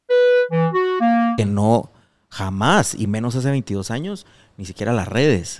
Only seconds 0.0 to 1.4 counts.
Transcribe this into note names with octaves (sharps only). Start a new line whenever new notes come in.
B4
E3
F#4
A#3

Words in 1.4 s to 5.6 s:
que no, jamás, y menos hace 22 años, ni siquiera las redes.